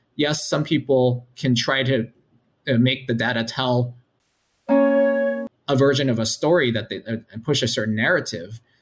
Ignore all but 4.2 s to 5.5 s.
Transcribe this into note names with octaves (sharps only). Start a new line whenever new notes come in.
A#3 C#4 C#5